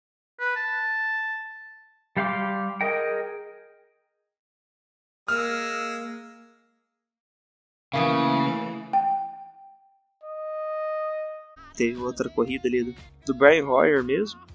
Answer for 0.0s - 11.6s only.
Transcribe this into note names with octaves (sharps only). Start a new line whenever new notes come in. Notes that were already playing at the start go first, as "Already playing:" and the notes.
B4
A5
G3 G4 F5 C6 D6
G#4 A#4 D#5 G5
G#3 A#3 E6 F6
C#3 E3 A3 A#3 F#4 F5 D#6
G5
D#5